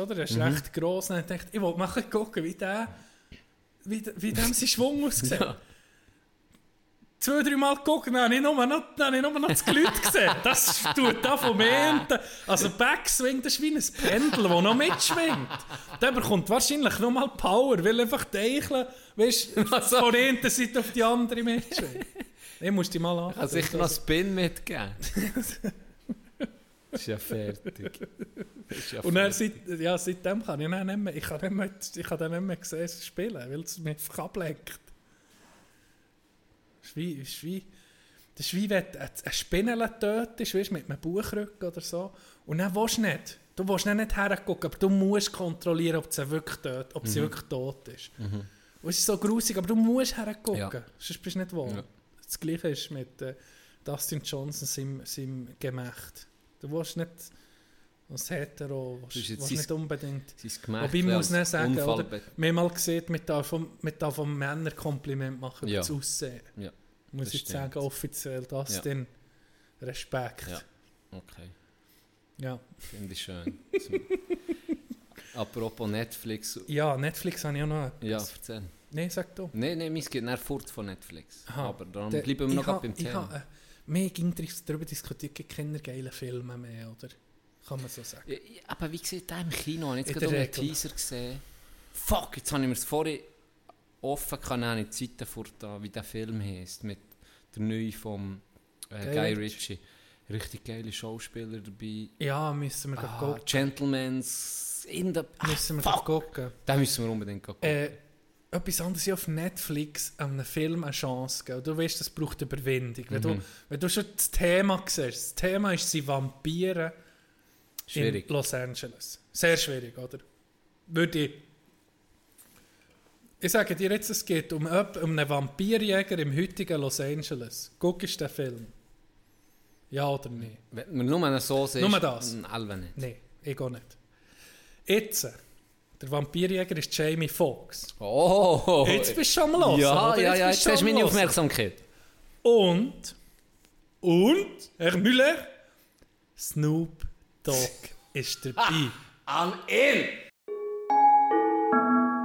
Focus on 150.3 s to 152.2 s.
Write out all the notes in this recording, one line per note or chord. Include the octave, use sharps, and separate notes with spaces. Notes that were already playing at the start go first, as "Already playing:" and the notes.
G#4
C#4 G#5
E4 A4
B3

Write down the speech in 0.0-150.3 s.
oder? Er ist Mhm. recht gross. Und ich dachte, ich wollte mal ein gucken, wie der, wie, wie dem sein Schwung aussieht. Ja. Zwei, drei Mal gucken, dann habe ich nur noch, dann habe ich nur noch das Glüt gesehen. Das tut da vom Enten. Also Backswing, das ist wie ein Pendel, das noch mitschwingt. Der bekommt wahrscheinlich noch mal Power, weil einfach die Eichel, weißt du, Also- von der einen Seite auf die andere mitschwingt. Ich muss die mal Ich kann sicher noch Spin mitgeben. ist ja fertig. Ist ja Und dann, fertig. seit, ja, seitdem kann ich dann nicht mehr, ich kann, nicht mehr, ich kann dann nicht mehr sehen, spielen, weil es mich einfach ablenkt. Das ist wie, das ist wie, das ist wie wenn du eine Spinne tötest, weißt, mit einem Buchrücken oder so. Und dann willst du nicht. Du willst nicht hergucken, aber du musst kontrollieren, ob sie wirklich tot, ob sie wirklich tot ist. Und es ist so grusig, aber du musst hergucken. Ja. Sonst bist du nicht wohl. Ja. Das Gleiche ist mit äh, Dustin Johnson, seinem, seinem Gemächt. Du willst nicht als Hetero, willst, willst nicht unbedingt... Wobei ich muss nicht sagen, oder, wir haben mal gesehen, mit da vom, mit da vom Männer Kompliment machen Ja. das Aussehen. Ja, Muss das ich stimmt. sagen, offiziell, Dustin, Respekt. Ja. okay. Ja. Finde ich schön. Apropos Netflix. ja, Netflix habe ich auch noch Ja, etwas. erzähl. Nein, sag du. Nein, nein, meins geht nach fort von Netflix. Aha. Aber Der- bleiben wir noch ha- beim ich Thema. Äh, Mehr ging darüber diskutiert, gibt keine geilen Filme mehr, oder? Kann man so sagen. Ja, aber wie sieht der im Kino? Ich habe jetzt gerade der einen. Teaser gesehen. Fuck, jetzt habe ich mir das vorhin offen kann auch nicht Zeiten vortan, wie der Film heißt mit der neue vom äh, Guy Ritchie. Ritchie. Richtig geile Schauspieler dabei. Ja, müssen wir Ah, gucken. Gentleman's in the... Ah, Müssen wir fuck. gucken. Den müssen wir unbedingt gucken. Äh, etwas anderes ist auf Netflix einem Film eine Chance geben. Du weißt, das braucht Überwindung. Wenn, Mhm. du, wenn du schon das Thema siehst, das Thema ist, sie Vampire Schwierig. in Los Angeles. Sehr schwierig, oder? Würde ich... Ich sage dir jetzt, es geht um, um einen Vampirjäger im heutigen Los Angeles. Guckst du den Film? Ja oder nein? Wenn man nur so sieht, Nur das? nicht. Nein, ich auch nicht. Jetzt, der Vampirjäger ist Jamie Foxx. Oh! Jetzt bist du schon Hören, Ja, ja, ja, jetzt hast du meine. Aufmerksamkeit. Und, und, Herr Müller, Snoop Dogg ist dabei. An ihn!